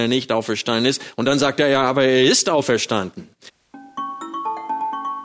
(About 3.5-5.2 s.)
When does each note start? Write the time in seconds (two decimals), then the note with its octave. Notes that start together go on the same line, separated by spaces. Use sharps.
3.74 C#4
3.97 C#4 C#6
4.21 E4 E6
4.34 C#6
4.45 A4 A5
4.57 F#5
4.69 C#4 A5
4.81 A5
4.92 C#4 C#6
5.05 C#6